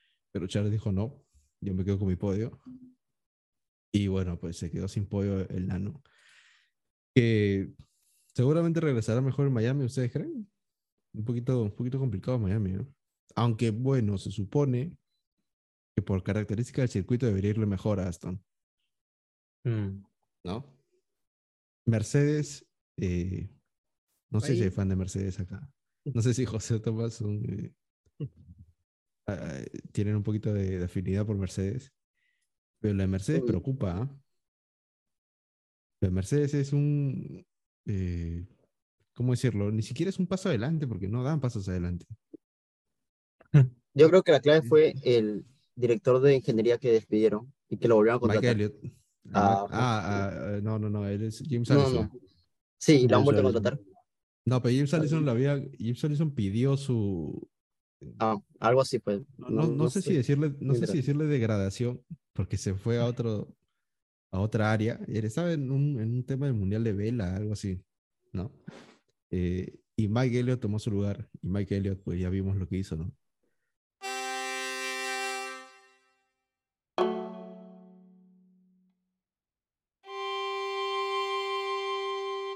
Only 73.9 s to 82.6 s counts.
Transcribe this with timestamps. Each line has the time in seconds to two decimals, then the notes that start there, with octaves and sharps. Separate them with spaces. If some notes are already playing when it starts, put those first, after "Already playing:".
74.04 C4 G4
76.98 F#3 A3
80.08 G4 C6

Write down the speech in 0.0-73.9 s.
pero Charles dijo no, yo me quedo con mi podio. Y bueno, pues se quedó sin podio el nano. Que seguramente regresará mejor en Miami, ¿ustedes creen? Un poquito, un poquito complicado Miami, ¿no? Aunque bueno, se supone que por características del circuito debería irle mejor a Aston. Mm. ¿no? Mercedes, eh, no sé si hay fan de Mercedes acá. No sé si José o Tomás son, eh, ah, tienen un poquito de, de afinidad por Mercedes. Pero la de Mercedes Uy. preocupa. ¿ah? La de Mercedes es un, eh, ¿cómo decirlo? Ni siquiera es un paso adelante porque no dan pasos adelante. Yo creo que la clave fue el director de ingeniería que despidieron y que lo volvieron a Mike contratar. Elliott. Ah, Ah, ah, no, no, no, él es James No, Allison. no. Sí, lo han vuelto a contratar. No, pero James Allison lo había, James Allison pidió su, Ah, algo así fue. No, no, no sé si estoy- decirle, no sé si decirle degradación, porque se fue a otro, a otra área. estaba en un, en un tema del mundial de vela, algo así, ¿no? Eh, y Mike Elliott tomó su lugar. Y Mike Elliott, pues ya vimos lo que hizo, ¿no?